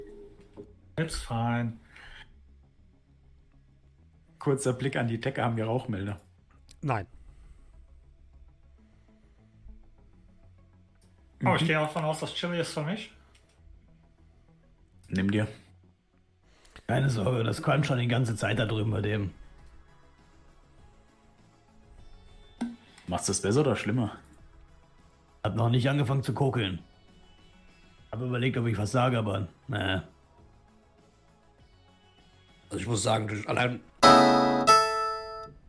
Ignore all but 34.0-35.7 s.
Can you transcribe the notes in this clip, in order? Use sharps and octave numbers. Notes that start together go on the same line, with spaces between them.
C#3 A3 B3 D#4 E4
A4 E5